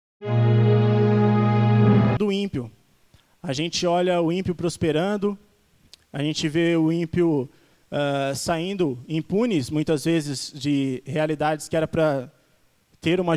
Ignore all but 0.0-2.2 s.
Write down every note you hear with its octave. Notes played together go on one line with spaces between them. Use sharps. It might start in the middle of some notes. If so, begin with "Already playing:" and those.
A#2 G#3 G#4
A#2 G#3 G#4
A#2 G#3 G#4
E2 C3 E3 G3